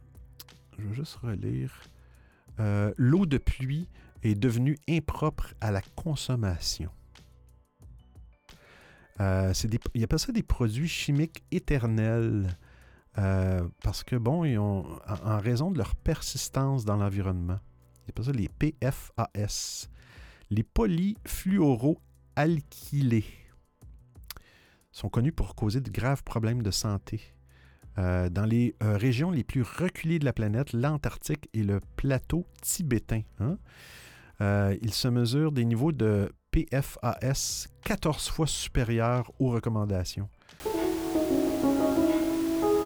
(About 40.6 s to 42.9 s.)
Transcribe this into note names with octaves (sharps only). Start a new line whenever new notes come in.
A4
E4
F#4
D#4
C#4
D#4
C#4
D#4
E4
G#4